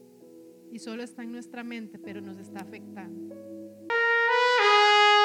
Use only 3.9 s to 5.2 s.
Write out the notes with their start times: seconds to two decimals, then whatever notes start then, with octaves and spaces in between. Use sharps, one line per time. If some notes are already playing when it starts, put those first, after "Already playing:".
Already playing: A#4
4.29 B4
4.59 G#4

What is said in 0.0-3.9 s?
y solo está en nuestra mente, pero nos está afectando.